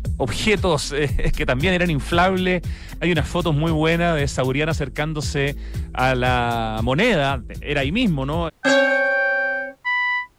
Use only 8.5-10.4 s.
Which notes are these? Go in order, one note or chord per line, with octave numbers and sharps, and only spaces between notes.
C4 C#5 G5
B5